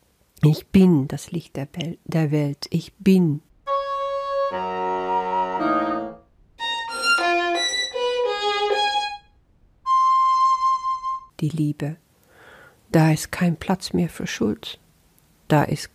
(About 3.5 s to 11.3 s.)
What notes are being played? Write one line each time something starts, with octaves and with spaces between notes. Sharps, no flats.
C#5
F#2 A#5
A2 E3 A#3 D#4
A#5
F6
F4
B6
B4
G#4
G#5
C6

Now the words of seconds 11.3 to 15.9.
die Liebe. Da ist kein Platz mehr für Schuld, da ist